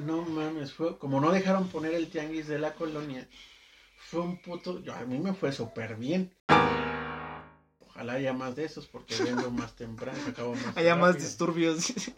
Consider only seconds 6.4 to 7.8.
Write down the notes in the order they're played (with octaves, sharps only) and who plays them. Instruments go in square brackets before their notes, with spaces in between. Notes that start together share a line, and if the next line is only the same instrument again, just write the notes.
[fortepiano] G#1 D#2 D#3 B3 G#5 D6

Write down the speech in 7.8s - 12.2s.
Ojalá haya más de esos porque vengo más temprano. Acabo más Haya más rápido. disturbios.